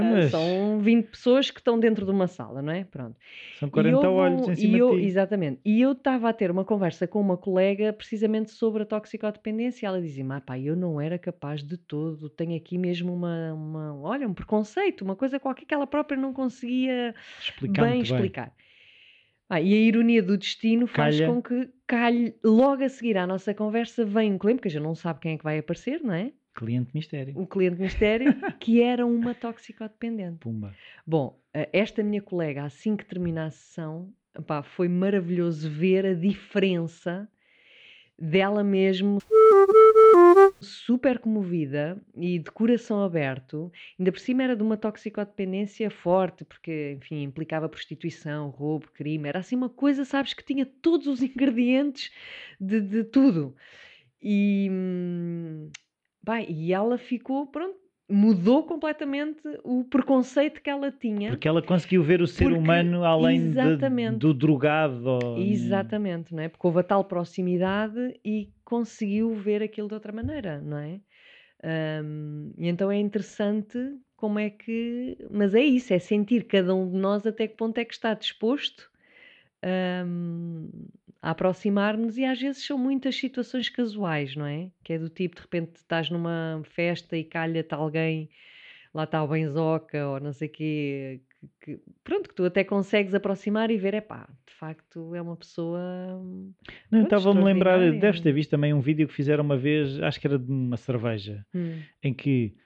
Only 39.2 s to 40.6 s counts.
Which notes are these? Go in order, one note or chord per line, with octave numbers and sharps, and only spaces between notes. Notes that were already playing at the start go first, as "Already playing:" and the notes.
A4
G4
G4
A4
A4
F4
G4